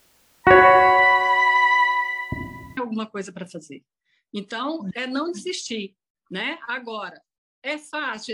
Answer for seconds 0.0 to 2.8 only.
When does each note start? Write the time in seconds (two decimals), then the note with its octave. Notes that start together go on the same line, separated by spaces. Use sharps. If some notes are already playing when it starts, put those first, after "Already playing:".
0.47 F#4 C#5 B5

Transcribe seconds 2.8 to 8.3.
alguma coisa para fazer. Então, é não desistir, né? Agora, é fácil